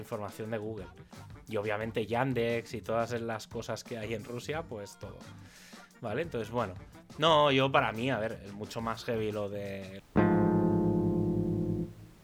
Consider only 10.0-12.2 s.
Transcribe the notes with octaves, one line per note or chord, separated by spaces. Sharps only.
A1 G#2 F3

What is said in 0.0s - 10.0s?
información de Google. Y obviamente Yandex y todas las cosas que hay en Rusia, pues todo. ¿Vale? Entonces, bueno. No, yo para mí, a ver, es mucho más heavy lo de